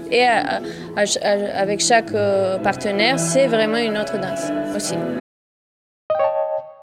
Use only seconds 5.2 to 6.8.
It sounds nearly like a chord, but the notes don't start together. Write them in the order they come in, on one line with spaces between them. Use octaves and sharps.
D#5 G5 C#5 A5